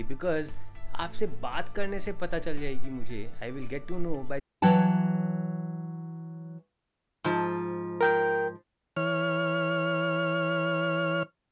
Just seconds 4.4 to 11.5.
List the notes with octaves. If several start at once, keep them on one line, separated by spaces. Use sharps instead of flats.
E3 F#3 C#5 G5 A5
G#2 F3
A#4 G5 G6
E3 C#5 F6